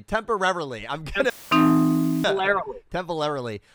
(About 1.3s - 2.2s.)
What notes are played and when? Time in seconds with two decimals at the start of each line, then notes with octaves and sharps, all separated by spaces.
1.51 E3 C4 D#4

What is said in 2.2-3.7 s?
Temporarily. Temporarily.